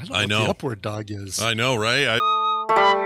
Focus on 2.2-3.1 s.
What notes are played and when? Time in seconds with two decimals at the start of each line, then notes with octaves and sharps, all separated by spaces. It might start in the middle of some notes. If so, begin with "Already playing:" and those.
Already playing: A3 D#6
2.69 A3
2.76 G3 B5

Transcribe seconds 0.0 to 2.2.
don't know. I what know. the upward dog is. I know, right? I